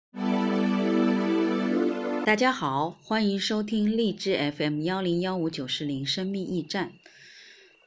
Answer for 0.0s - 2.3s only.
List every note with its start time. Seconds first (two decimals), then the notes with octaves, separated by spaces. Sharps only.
0.12 G3 B3 E4 A4 D5
1.61 B3 D4 F4 A4